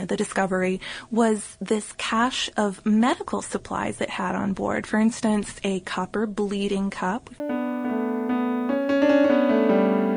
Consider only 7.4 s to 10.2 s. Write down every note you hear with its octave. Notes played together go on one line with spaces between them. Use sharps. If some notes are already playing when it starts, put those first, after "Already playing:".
Already playing: D4
B3
B3
A3
B3
C#4
C#4
D4
C#4
C#4
B3
A3
G3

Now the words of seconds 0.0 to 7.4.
know, the discovery, was this cache of medical supplies it had on board. For instance, a copper bleeding cup. We've